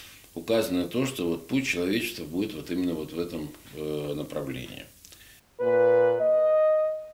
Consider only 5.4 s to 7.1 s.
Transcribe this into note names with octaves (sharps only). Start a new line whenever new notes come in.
A#2 B4
D#5